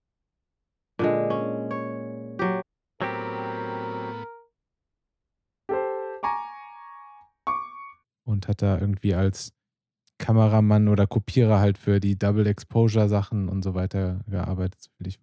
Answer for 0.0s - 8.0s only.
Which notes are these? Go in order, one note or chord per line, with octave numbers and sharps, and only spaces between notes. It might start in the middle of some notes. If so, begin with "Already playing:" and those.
A#2 D3 G#3
C#4
C#5
F#3 G4
A2 F#3 B3 C4 G4 A#4
G4 A4 C5
G#5 A#5 C#6 D6
C#6 D6